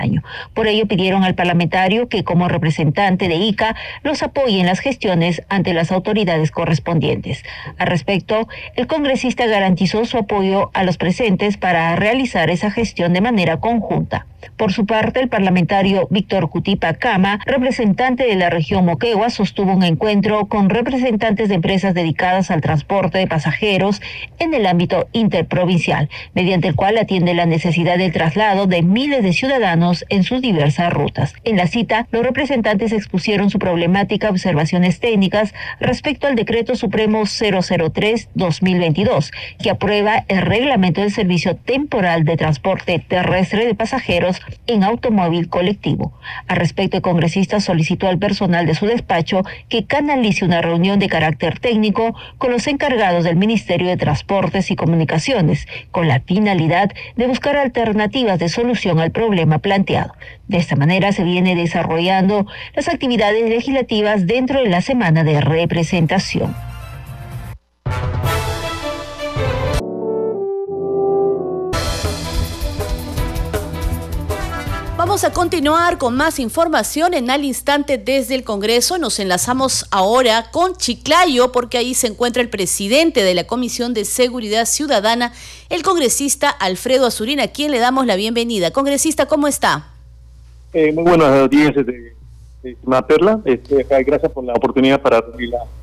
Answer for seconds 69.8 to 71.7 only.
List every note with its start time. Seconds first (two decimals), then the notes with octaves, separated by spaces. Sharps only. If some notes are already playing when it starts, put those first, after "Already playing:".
Already playing: A#2 F#3 A3 D4
70.01 A4
70.34 G4
70.68 F2 C#3 E3 G4
71.34 F#4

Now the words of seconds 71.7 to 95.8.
Vamos a continuar con más información en al instante desde el Congreso. Nos enlazamos ahora con Chiclayo porque ahí se encuentra el presidente de la Comisión de Seguridad Ciudadana, el congresista Alfredo Azurina, a quien le damos la bienvenida. Congresista, ¿cómo está? Eh, muy buenos días, de Perla. Este, gracias por la oportunidad para la